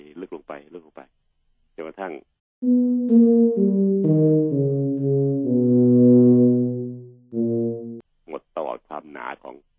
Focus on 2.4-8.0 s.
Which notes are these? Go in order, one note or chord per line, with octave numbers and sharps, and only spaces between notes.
B3
A#3
G3
D#3
C#3
C#3
B2
A#2